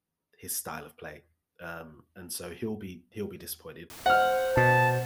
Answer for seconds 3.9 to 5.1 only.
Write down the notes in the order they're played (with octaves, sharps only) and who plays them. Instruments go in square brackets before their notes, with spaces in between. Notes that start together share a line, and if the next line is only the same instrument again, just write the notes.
[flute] C5 [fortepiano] F#5 F6
[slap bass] B2 [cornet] A5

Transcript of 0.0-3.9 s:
his style of play. Um, and so he'll be he'll be disappointed.